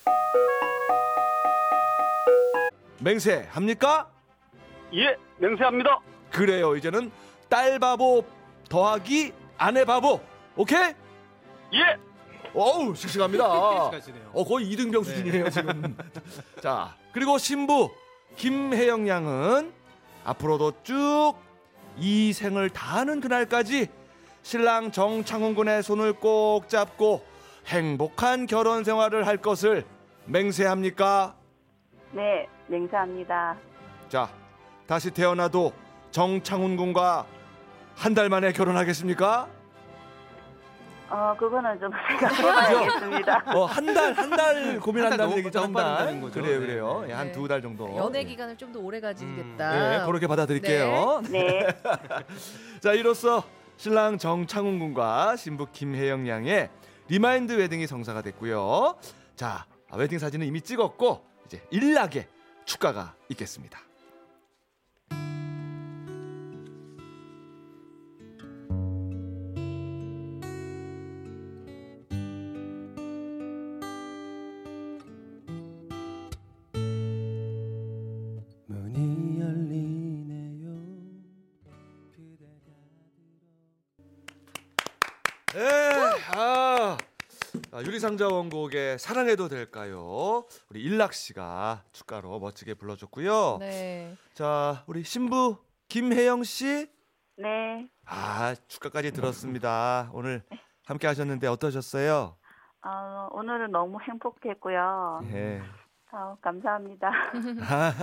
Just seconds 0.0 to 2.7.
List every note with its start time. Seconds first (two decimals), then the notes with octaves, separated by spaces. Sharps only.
0.07 D#5 F#5
0.34 B4
0.48 C#5
0.62 B5
0.79 C#5
0.89 D#5 F#5
1.17 F#5
1.45 F#5
1.72 F#5
1.99 F#5
2.27 B4
2.54 G#5 B5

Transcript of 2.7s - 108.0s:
맹세합니까? 예, 맹세합니다. 그래요. 이제는 딸 바보 더하기 아내 바보. 오케이? 예. 어우, 씩씩합니다. 어, 거의 이등병 네. 수준이에요, 지금. 자, 그리고 신부 김혜영 양은 앞으로도 쭉 이 생을 다하는 그날까지 신랑 정창훈 군의 손을 꼭 잡고 행복한 결혼 생활을 할 것을 맹세합니까? 네, 맹세합니다. 자, 다시 태어나도 정창훈 군과 한 달 만에 결혼하겠습니까? 어, 그거는 좀 생각해봐야겠습니다. 어, 한 달, 한 달 고민한다는 얘기죠, 한 달. 거죠. 그래요, 네, 그래요. 네. 예, 한 네. 두달 정도. 연애 예. 기간을 좀 더 오래 가지겠다. 네, 그렇게 받아들일게요. 네, 자, 이로써 신랑 정창훈 군과 신부 김혜영 양의 리마인드 웨딩이 성사가 됐고요. 자, 웨딩 사진은 이미 찍었고 이제 일락의 축가가 있겠습니다. 네, 아, 아, 유리상자 원곡의 사랑해도 될까요? 우리 일락 씨가 축가로 멋지게 불러줬고요. 네. 자, 우리 신부 김혜영 씨, 네. 아 축가까지 들었습니다. 오늘 함께 하셨는데 어떠셨어요? 어, 오늘은 너무 행복했고요. 예. 어, 감사합니다.